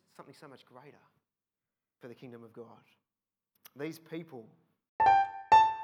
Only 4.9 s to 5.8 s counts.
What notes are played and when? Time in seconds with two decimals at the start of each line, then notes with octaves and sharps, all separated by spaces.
5.00 A5
5.06 G5
5.52 A5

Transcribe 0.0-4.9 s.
something so much greater? for the kingdom of God. These people